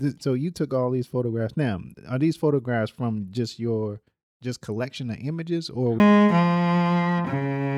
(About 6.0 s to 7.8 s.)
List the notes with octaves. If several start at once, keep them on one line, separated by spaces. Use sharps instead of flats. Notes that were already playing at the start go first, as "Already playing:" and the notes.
Already playing: G#3
F3
C#3